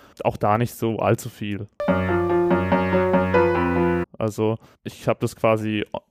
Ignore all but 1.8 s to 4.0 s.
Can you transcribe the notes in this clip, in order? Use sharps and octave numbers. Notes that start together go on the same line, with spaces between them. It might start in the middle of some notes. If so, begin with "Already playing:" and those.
Already playing: D5
F#2
F3
F3
F#2
F#2
F#3
F#2
F3 B4
F2
F3